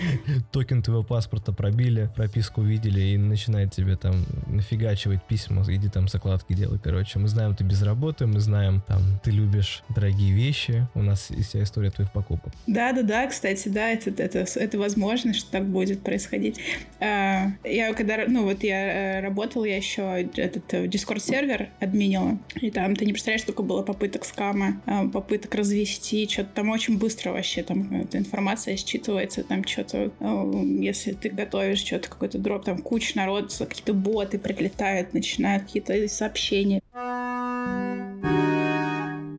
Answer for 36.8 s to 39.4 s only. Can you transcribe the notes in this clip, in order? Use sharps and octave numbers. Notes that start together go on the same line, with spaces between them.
B3
G3
D#3 D4 D#4 F#4 G4 G#5